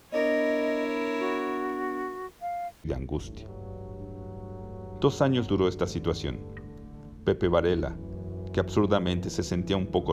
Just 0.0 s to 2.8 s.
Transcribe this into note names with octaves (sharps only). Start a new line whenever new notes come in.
B3 D4 E4 A#4 C#5 D#5
F#4
F5